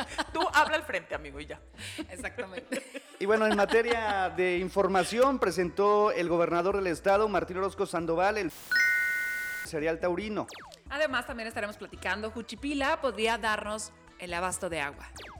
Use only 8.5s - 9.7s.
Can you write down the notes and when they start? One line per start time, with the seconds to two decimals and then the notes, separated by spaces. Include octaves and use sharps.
8.72 F#6
8.76 A#6
8.80 C7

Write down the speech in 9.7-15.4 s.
cereal taurino. Además, también estaremos platicando, Juchipila podría darnos el abasto de agua.